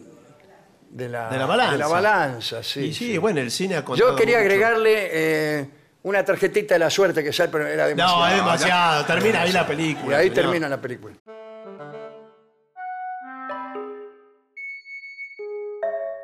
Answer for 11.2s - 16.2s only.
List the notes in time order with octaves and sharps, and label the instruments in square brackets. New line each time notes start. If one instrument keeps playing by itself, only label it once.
[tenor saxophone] A3
G3
D3
A3
[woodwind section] F#5
C4
[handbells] D5 B5
G#4
[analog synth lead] C#7
G#4
[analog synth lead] C#5 [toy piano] E5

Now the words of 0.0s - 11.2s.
de la, De la balanza. de la balanza, sí. y sí, sí. bueno, el cine ha Yo quería mucho. agregarle eh, una tarjetita de la suerte que sale, pero era demasiado. No, es demasiado. Termina ahí la película. Y ahí termina la película.